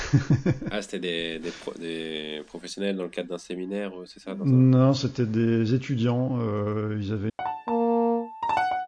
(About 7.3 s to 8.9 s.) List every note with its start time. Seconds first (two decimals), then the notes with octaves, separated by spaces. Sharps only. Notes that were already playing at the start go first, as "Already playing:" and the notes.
7.39 F#5
7.45 A5
7.68 A#3 A5
8.43 A#5
8.49 A5
8.57 F#5
8.71 F#5